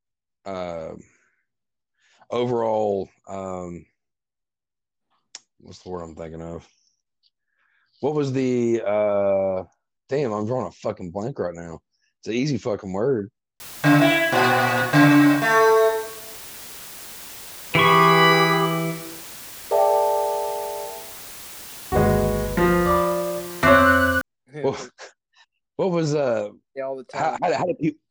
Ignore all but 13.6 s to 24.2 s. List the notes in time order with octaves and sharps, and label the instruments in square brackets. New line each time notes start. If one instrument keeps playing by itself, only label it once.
[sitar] C#3
E4
A#2
C#3
A3
[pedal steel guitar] E3 C#6 [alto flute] G4 [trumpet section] G#4 B4 B5
[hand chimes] G#4 A#4 D5 E5 G5 A5
[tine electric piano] G1 D#2 B4 [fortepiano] G#3 F#4
[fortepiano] F3
[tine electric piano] D5 B5
[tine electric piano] F2 D6 [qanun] C4 [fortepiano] C#5 E5 [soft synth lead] F#6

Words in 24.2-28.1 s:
What, what was uh? yeah, all the How, time. how, how did people?